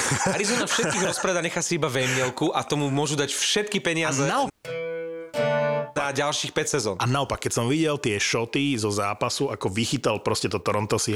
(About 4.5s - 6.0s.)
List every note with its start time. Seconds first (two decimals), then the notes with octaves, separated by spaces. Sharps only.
4.65 E3
5.34 D3 A3 A#3 D4